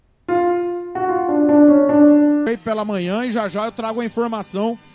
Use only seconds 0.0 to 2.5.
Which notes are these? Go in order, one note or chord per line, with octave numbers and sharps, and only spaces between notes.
F4
F#4
F4
D4
D4
C#4
D4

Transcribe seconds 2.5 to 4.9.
aí pela manhã e já já eu trago a informação